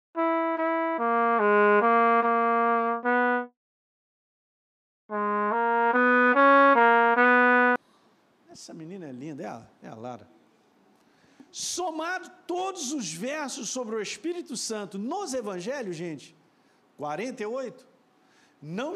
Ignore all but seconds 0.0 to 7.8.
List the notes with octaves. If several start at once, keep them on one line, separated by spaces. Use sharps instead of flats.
E4
E4
A#3
G#3
A#3
A#3
B3
G#3
A#3
B3
C#4
A#3
B3